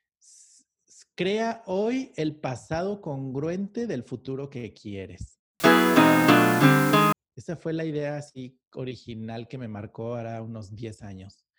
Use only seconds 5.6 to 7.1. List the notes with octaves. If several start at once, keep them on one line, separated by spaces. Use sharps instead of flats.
F#3 B3 E4 G#4 B4
E2 B2 G#3 C4 D#4
B2 F#3 A3 D4 F4
D3 G3 C4
D#3 G#3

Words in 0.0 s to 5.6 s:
Crea hoy el pasado congruente del futuro que quieres.